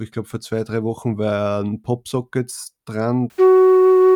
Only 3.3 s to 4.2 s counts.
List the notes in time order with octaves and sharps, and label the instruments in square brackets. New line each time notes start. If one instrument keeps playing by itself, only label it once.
[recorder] F#4